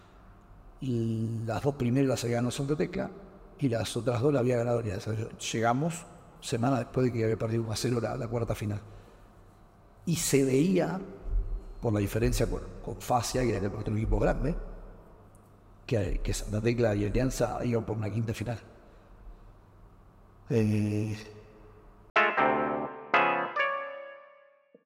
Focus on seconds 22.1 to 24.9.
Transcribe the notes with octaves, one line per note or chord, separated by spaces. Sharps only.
G#3 A3 F4 A4 E5 F5
D2 C3 C4
C#3 F3 B3 G#4 E5
C#5 D5